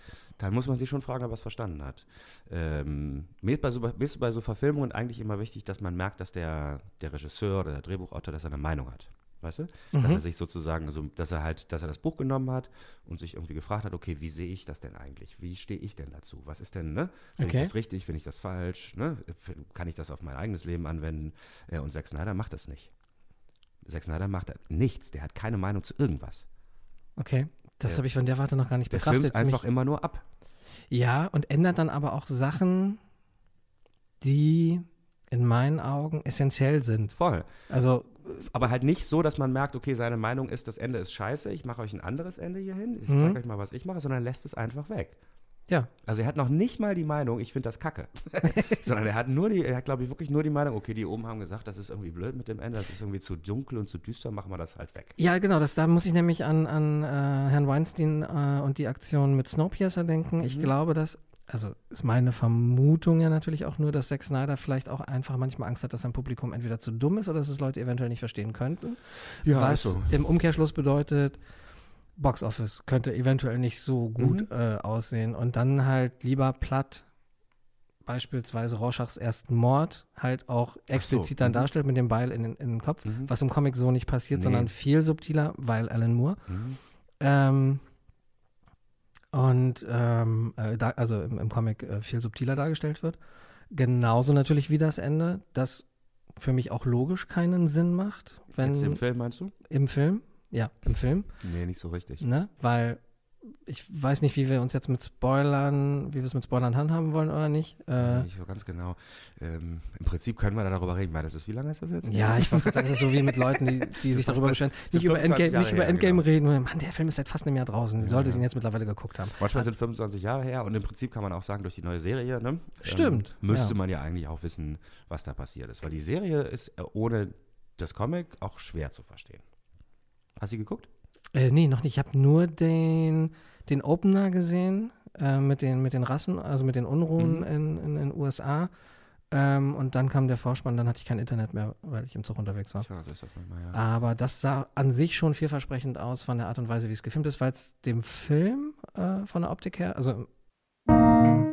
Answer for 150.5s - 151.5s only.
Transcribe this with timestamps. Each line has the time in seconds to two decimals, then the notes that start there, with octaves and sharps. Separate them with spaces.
150.89 E1 A1 A#3 D#4
151.20 A#2 D3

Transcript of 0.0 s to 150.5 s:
Dann muss man sich schon fragen, ob er es verstanden hat. Ähm, mir, ist bei so, mir ist bei so Verfilmungen eigentlich immer wichtig, dass man merkt, dass der, der Regisseur oder der Drehbuchautor, dass er eine Meinung hat. Weißt du? Dass er sich sozusagen, so, dass er halt, dass er das Buch genommen hat und sich irgendwie gefragt hat, okay, wie sehe ich das denn eigentlich? Wie stehe ich denn dazu? Was ist denn, ne? Finde Okay. ich das richtig? Finde ich das falsch? Ne? Kann ich das auf mein eigenes Leben anwenden? Äh, Und Zack Snyder macht das nicht. Zack Snyder macht nichts. Der hat keine Meinung zu irgendwas. Okay. Das Der- habe ich von der Warte noch gar nicht Der betrachtet. filmt einfach Mich- immer nur ab. Ja, und ändert dann aber auch Sachen, die in meinen Augen essentiell sind. Voll. Also, Aber halt nicht so, dass man merkt, okay, seine Meinung ist, das Ende ist scheiße, ich mache euch ein anderes Ende hier hin, ich Mhm. zeige euch mal, was ich mache, sondern lässt es einfach weg. ja, Also er hat noch nicht mal die Meinung, ich finde das kacke. Sondern er hat nur die, er hat, glaube ich, wirklich nur die Meinung, okay, die oben haben gesagt, das ist irgendwie blöd mit dem Ende, das ist irgendwie zu dunkel und zu düster, machen wir das halt weg. Ja, genau, das, da muss ich nämlich an, an äh, Herrn Weinstein äh, und die Aktion mit Snowpiercer denken. Ich glaube, dass, also ist meine Vermutung ja natürlich auch nur, dass Zack Snyder vielleicht auch einfach manchmal Angst hat, dass sein Publikum entweder zu dumm ist oder dass es Leute eventuell nicht verstehen könnten. Ja, was so. im Umkehrschluss bedeutet, Box Office könnte eventuell nicht so gut Mhm. äh, aussehen und dann halt lieber platt beispielsweise Rorschachs ersten Mord halt auch explizit dann mhm. darstellt mit dem Beil in, den- in den Kopf, Mhm. was im Comic so nicht passiert, Nee. sondern viel subtiler, weil Alan Moore. Mhm. Ähm, und ähm, äh, da, also im, im Comic äh, viel subtiler dargestellt wird. Genauso natürlich wie das Ende, das für mich auch logisch keinen Sinn macht, wenn Jetzt im Film meinst du? im Film, ja, im Film, Nee, nicht so richtig. ne, weil ich weiß nicht, wie wir uns jetzt mit Spoilern, wie wir es mit Spoilern handhaben wollen oder nicht. Äh, Nicht so ganz genau. Ähm, Im Prinzip können wir da darüber reden, weil das ist, wie lange ist das jetzt? ja, ich wollte gerade sagen, es ist so wie mit Leuten, die, die sich darüber beschweren, nicht über 25 Endgame, nicht über her, Endgame genau. reden. Mann, der Film ist seit fast einem Jahr draußen. Du solltest ihn jetzt mittlerweile geguckt haben. Manchmal sind 25 Jahre her und im Prinzip kann man auch sagen, durch die neue Serie, ne? Stimmt, Ähm, müsste ja. man ja eigentlich auch wissen, was da passiert ist. Weil die Serie ist äh, ohne das Comic auch schwer zu verstehen. Hast du sie geguckt? Äh, nee, noch nicht. Ich habe nur den, den Opener gesehen äh, mit, den, mit den Rassen, also mit den Unruhen Mhm. in, in den USA. Ähm, und dann kam der Vorspann, dann hatte ich kein Internet mehr, weil ich im Zug unterwegs war. Tja, das manchmal, ja. Aber das sah an sich schon vielversprechend aus von der Art und Weise, wie es gefilmt ist, weil es dem Film äh, von der Optik her, also